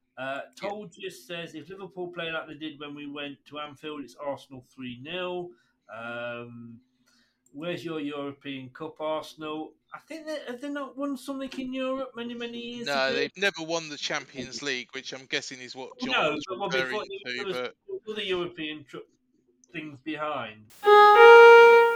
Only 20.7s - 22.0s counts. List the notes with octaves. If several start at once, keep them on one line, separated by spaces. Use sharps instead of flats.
G#4
A#4